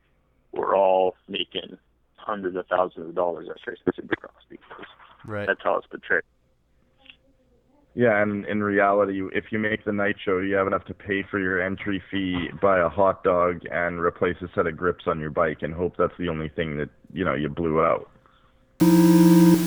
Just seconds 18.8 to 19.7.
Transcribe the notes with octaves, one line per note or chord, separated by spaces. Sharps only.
F3 D#4 E4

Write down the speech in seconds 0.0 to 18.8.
we're all making hundreds of thousands of dollars at Trace Supercross because right. that's how it's portrayed. Yeah, and in reality, if you make the night show, you have enough to pay for your entry fee, buy a hot dog, and replace a set of grips on your bike, and hope that's the only thing that you know you blew out.